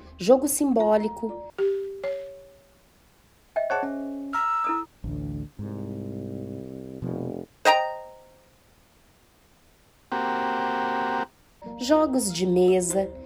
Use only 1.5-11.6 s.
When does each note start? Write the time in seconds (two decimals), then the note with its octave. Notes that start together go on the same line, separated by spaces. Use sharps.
1.59 G4
2.04 C#5
3.56 D#5 E5 G5
3.70 G#4 C5 C#5 F#5 A5
3.83 C#4
4.33 A#5 E6 F6
4.64 E4 A4 D#6
5.04 A1 D2 D3
5.59 C2 G#2
7.02 F1 B2 F3
7.65 C5 D#5 G5 A#5
10.12 A#3 C4 F#4 G4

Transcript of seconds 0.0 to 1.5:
jogo simbólico,